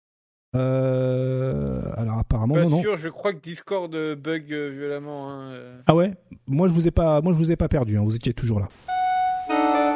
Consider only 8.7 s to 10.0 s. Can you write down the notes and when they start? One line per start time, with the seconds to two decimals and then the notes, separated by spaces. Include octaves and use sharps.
8.89 F#5
9.49 D4 D#4 A4 F#5
9.75 D5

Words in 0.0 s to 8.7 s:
Euh, alors apparemment pas non, sûr, je crois que Discord bug euh, violemment. Hein, euh. Ah ouais? Moi je vous ai pas, moi je vous ai pas perdu. Hein, vous étiez toujours là.